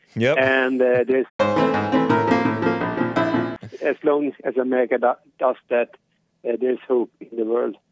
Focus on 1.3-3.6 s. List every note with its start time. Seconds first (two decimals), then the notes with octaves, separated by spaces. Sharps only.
1.39 G#2 C5
1.56 E3 A3 C4
1.74 G#2
1.92 E3 A3 C4
2.10 A2 A#4
2.27 F3 A#3
2.45 A2
2.62 F3 A#3
2.81 A#1
2.97 A#2 F3
3.16 A#1 E4
3.34 A#2 F3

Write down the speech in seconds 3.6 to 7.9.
as long as America do, does that, uh, there's hope in the world.